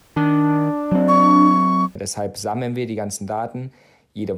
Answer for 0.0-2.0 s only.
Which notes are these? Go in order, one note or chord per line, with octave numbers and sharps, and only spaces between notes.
D#3 D4
F#3 C4
C#6